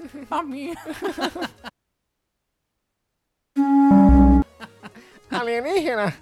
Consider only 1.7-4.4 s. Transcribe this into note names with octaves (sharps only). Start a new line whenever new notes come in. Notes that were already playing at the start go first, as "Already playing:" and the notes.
C#4
G3
B1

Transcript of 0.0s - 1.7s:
amiga,